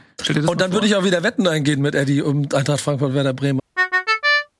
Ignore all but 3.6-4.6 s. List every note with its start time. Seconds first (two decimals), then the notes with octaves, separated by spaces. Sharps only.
3.77 F#4
3.92 F#4
4.07 A4
4.24 D5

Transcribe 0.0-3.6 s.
Und dann vor. würde ich auch wieder Wetten eingehen mit Eddie um Eintracht Frankfurt Werder Bremen.